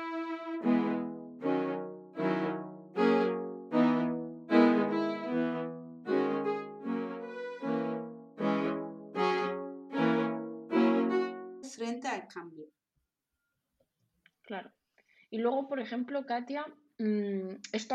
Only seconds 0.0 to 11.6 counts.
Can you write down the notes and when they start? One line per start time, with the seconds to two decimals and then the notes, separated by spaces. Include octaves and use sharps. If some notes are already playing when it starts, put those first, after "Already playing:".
Already playing: E4
0.63 E3 G#3 B3
1.40 D#3 F#3 C#4
2.17 D#3 F#3 C#4 E4
2.95 F#3 A#3 C#4 G#4
3.73 E3 B3 D#4
4.50 D#3 G#3 B3 E4
4.89 E4
5.28 E3 B3
6.06 D#3 G#3 C#4 F#4
6.45 G#4
6.83 F#3 A#3 C#4
7.21 B4
7.60 E3 A#3 C#4
8.38 E3 G#3 C#4
9.15 F#3 C#4 G#4
9.93 E3 A#3 C#4 A#4
10.70 F#3 A#3 C#4 E4
11.10 F#4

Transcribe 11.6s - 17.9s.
frente al cambio. Claro. Y luego, por ejemplo, Katia, esto